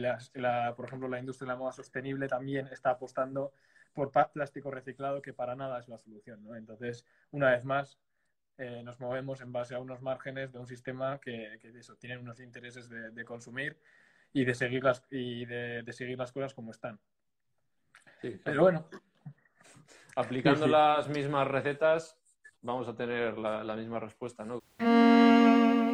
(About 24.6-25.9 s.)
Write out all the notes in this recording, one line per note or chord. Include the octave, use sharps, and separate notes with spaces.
A#3 C#4